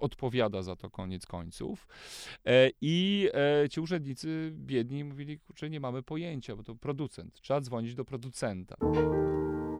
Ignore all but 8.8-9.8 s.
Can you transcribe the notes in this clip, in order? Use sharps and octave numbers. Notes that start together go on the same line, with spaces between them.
D#2 D#3 A4
A#4
G4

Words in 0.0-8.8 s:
odpowiada za to koniec końców. E, i ci urzędnicy biedni mówili, kurczę, nie mamy pojęcia, bo to producent, trzeba dzwonić do producenta,